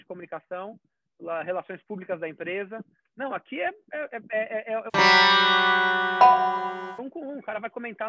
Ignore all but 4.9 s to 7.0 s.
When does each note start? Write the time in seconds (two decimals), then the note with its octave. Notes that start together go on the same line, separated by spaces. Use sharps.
4.94 F#3 G3
6.21 F5 F#5 B5